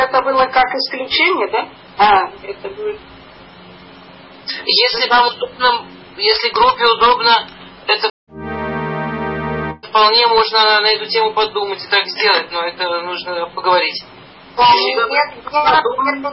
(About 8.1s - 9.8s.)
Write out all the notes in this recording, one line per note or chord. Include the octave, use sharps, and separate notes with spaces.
D#2 D#3 A3 D#4 G4